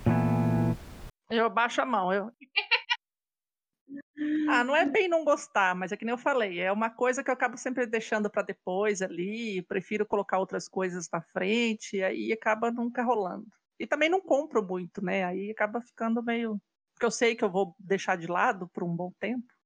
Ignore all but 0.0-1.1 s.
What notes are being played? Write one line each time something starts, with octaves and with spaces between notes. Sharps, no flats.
A#2 E3 A3 B3 E4